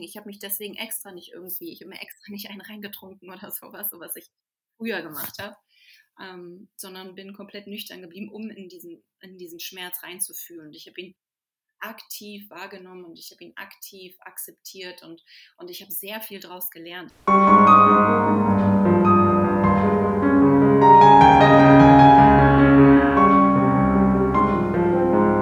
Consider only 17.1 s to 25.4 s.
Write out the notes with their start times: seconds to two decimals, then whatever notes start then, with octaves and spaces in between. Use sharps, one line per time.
17.27 G3 C#6
17.47 G#2 C#6
17.67 G#2 D#6
17.87 G#2
18.07 A#3
18.26 G#2
18.46 G2
18.66 G2
18.85 F3
19.05 G2 D#6
19.25 G2
19.44 G2
19.63 D#2 C6
19.83 G#3
20.02 G#3
20.22 C#4
20.42 C#3
20.62 G#3
20.81 G3 A#5
21.01 C#3 G#5
21.21 D#2 G5
21.40 C#3 D#5
21.59 C#3 G5
21.79 D#2 G#5
21.99 C#3 G#5
22.18 C#2
22.38 C#4
22.58 C#4
22.77 C#3
22.97 C#4
23.17 G3 C#6
23.36 G3
23.56 C3
23.75 C2
23.95 G3
24.15 G3
24.34 G#2 C6
24.54 F3
24.74 F3
24.93 C4
25.13 G#2